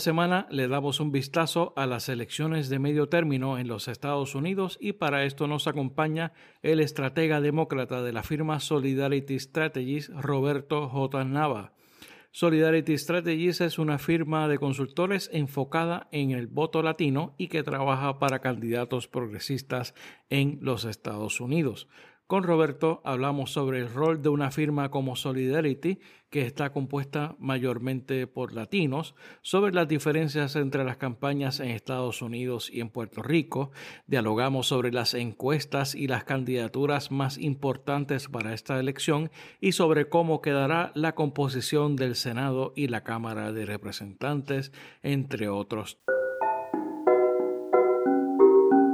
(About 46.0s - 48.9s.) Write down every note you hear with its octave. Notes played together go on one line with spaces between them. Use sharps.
C5
E5 A5
D#4
F#4 B4 D#5 F#5
D#4
F#4 B4 D#5 F#5
C#4
E4 G4 A#4
C#4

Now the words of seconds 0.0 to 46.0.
semana le damos un vistazo a las elecciones de medio término en los Estados Unidos y para esto nos acompaña el estratega demócrata de la firma Solidarity Strategies, Roberto J. Nava. Solidarity Strategies es una firma de consultores enfocada en el voto latino y que trabaja para candidatos progresistas en los Estados Unidos. Con Roberto hablamos sobre el rol de una firma como Solidarity, que está compuesta mayormente por latinos, sobre las diferencias entre las campañas en Estados Unidos y en Puerto Rico, dialogamos sobre las encuestas y las candidaturas más importantes para esta elección y sobre cómo quedará la composición del Senado y la Cámara de Representantes, entre otros